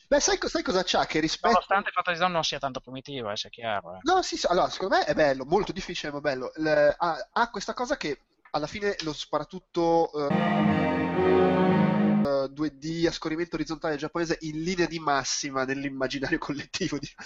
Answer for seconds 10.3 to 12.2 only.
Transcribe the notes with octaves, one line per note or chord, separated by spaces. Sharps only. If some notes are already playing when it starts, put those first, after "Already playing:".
Already playing: G#2 D#3 F3
F2 D#3
F2 D#3 F#3
G#2 D#3